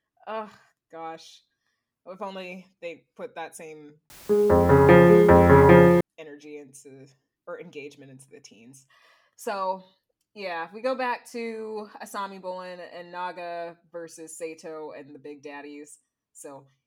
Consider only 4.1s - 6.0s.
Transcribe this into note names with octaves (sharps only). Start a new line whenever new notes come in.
G#3
F2
C#3
F3
G#3
F2
C#3
F3